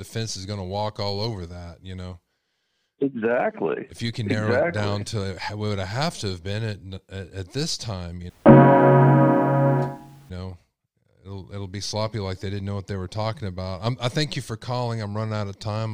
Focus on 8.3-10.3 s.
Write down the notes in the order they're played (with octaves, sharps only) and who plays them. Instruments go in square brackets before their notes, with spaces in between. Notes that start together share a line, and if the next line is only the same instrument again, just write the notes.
[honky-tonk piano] C#3 F#3 A#3 B3 C#4 D#4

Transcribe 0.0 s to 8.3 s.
defense is going to walk all over that. You know. Exactly. If you can narrow exactly. it down to what would have to have been at, at, at this time, you